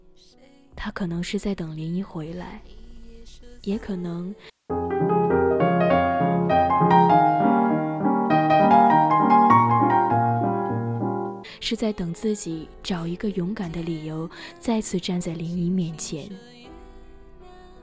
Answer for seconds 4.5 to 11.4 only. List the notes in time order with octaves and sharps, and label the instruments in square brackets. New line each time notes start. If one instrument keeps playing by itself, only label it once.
[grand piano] F2 G#4
G4
C#3 F3 G#3
G#4
F2 G4 A#4
D#5
C#3 F3 G#3 C#5 F5
D#5
F2 C#5 F5
C#3 F3 G#3
F2 D#5 G5
G#5 C6
C#3 F3 G#3
G5 A#5
D#3 F5 G#5
G3 A#3 C#4
D#3
G3 A#3 C#4
D#3 D#5 G5
D#5 G5
G3 A#3 C#4
F5 G#5
D#3 G5 A#5
G#5 C6
G3 A#3 C#4
G#5 C6
A#2 A#5 C#6
G#5 C6
G3 C#4 F4
G5 A#5
A#2 F5 G#5
G3 C#4 F4
A#2
G3 C#4 F4